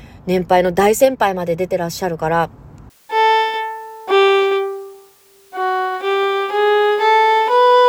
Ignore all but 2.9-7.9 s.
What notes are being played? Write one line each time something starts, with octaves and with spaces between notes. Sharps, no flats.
A4
G4
F#4
G4
G#4
A4
B4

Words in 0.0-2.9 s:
年配の大先輩まで出てらっしゃるから、